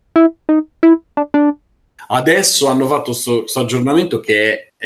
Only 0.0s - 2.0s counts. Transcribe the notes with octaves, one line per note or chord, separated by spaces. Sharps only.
E4
D#4
E4
D4
D4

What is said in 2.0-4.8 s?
Adesso hanno fatto sto, sto aggiornamento che è-